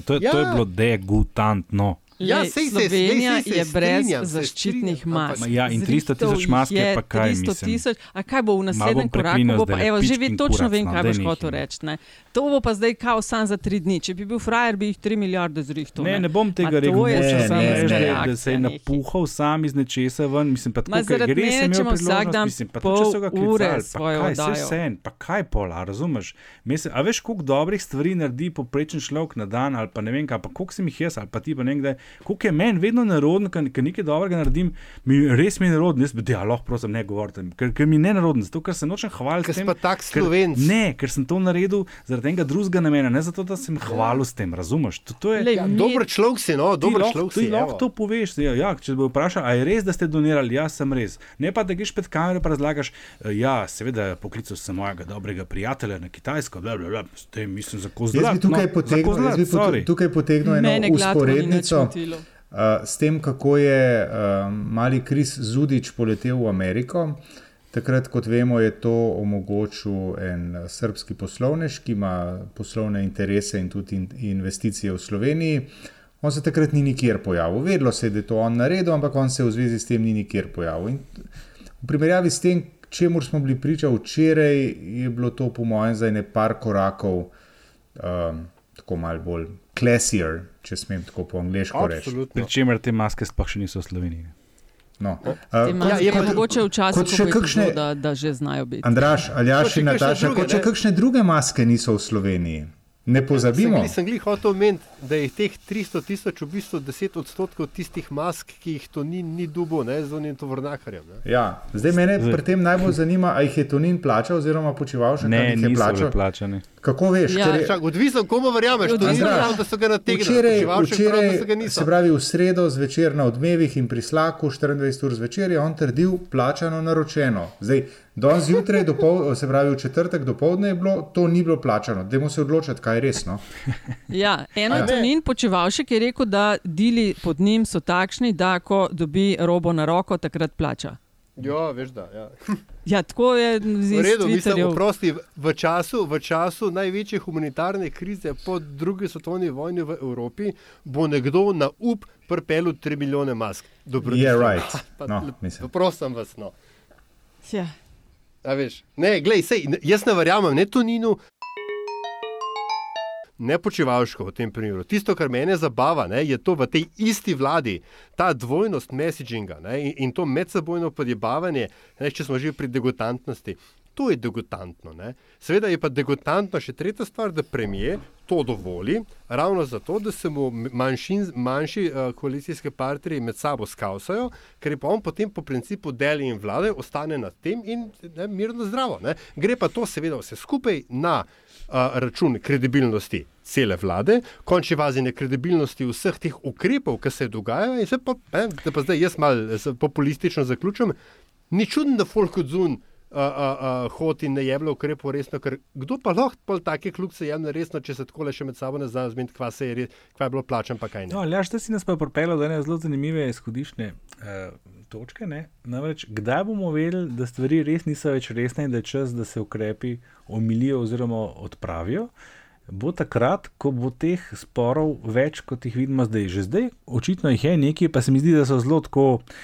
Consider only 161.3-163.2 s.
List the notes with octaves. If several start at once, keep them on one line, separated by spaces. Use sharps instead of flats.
B5
G#4
G#4
A#5
F5
A4
C6
G#5
A5
E5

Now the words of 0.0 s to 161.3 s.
To, ja. to je Ja. bilo degutantno. Ja, Lej, sej se- Slovenija sej se je brez strinjam, se zaščitnih strinjam, mask. Ma ja, in 300 tisoč mask je pa kaj, 300 mislim. tisoč, a kaj bo v naslednjem bom koraku? Bo pa, evo, že ve, točno kurac, vem, no, kaj boš hotel reči. ne. To bo pa zdaj kao sam za tri dni. Če bi bil frajer, bi jih 3 milijarde zrihtel. Ne, ne bom tega Ma to rekel, je ne, že ne, samo ne, ena da, da se je napuhal sam iz nečesa ven. Mislim, pa tako, ker imel če ima vsak dan mislim, pa če so ga klicali, pa kaj, oddajo. vseeno, pa kaj pola, razumeš? Mislim, a veš, koliko dobrih stvari naredi poprečen človek na dan, ali pa ne vem kaj, pa koliko sem jih jaz, ali pa ti pa nekdaj, koliko je meni vedno nerodno, ker ker nekaj dobrega naredim, mi res mi je nerodno, jaz bi ja, lahko prosim ne govorite, ker, ker mi je ne nerodno, zato ker se nočem hvaliti. Ker s si tem, pa tak ker- Slovenc. Ne, ker sem to naredil zaradi enega drugega namena, ne zato, da sem hvalil s tem, razumeš? To, to je, Lej, Ja, dober človek si, no, Ti dober lahko, človek ti si. lahko evo. to poveš. Ja, ja, če bo vprašal, ali je res, da ste donirali, ja, sem res. Ne pa, da greš pred kamero in razlagaš, "Eh, ja, seveda, poklical sem mojega dobrega prijatelja na Kitajsko, bla, bla, bla, s tem mislim za kozlat. Jaz bi tukaj potegnil, jaz bi potegnil eno usporednico motilo. uh, s tem, kako je uh, mali Kris Zudič poletel v Ameriko. Takrat, kot vemo, je to omogočil en srbski poslovnež, ki ima poslovne interese in tudi in, investicije v Sloveniji. On se takrat ni nikjer pojavil. Vedlo se je, da je to on naredil, ampak on se v zvezi s tem ni nikjer pojavil. In v primerjavi s tem, čemu smo bili priča včeraj, je bilo to, po mojem, za ene par korakov um, tako malo bolj classier, če smem tako po angliško reči. Absolutno. Pri čemer te maske sploh še niso v Sloveniji. No. Uh, maske je pa- mogoče včasih, še kakšne- bilo, da, da že znajo biti. Andraš, Aljaš še in kakšne Nataša, druge, kot ne? kakšne druge maske niso v Sloveniji. Ne pozabimo. Sem, sem glih hotel omeniti, da je teh 300 tisoč v bistvu 10 odstotkov tistih mask, ki jih to ni, ni dubo, ne, z onim tovornakarjem. Ne. Ja, zdaj mene pri tem najbolj zanima, ali jih je Tonin plačal, oziroma počeval še Ne, kaj jih je niso plačal. plačani. Kako veš? Ja. ker je- odvisno, komu verjameš, to ni prav, ja. da so ga nategnili. Včeraj, Počivalšek pravi, včeraj se pravi v sredo zvečer na odmevih in pri slaku 24 ur zvečer je on trdil plačano naročeno. Zdaj, danes zjutraj, dopol, se pravi v četrtek do povdne je bilo, to ni bilo plačano. Dajmo se odločiti, kaj je resno. Ja, eno A ne? Tonin Počevalšek je rekel, da dili pod njim so takšni, da ko dobi robo na roko, takrat plača. Ja, veš da. Ja. Ja, tako je V z redu, mislim, Twitterjev. oprosti, v času, v času največje humanitarne krize po drugi svetovni vojni v Evropi bo nekdo na up prpel 3 milijone mask. Dobro, Je right. No, mislim. Prosim vas. No. Ja. Ne, glej, sej, jaz ne verjamem ne Toninu,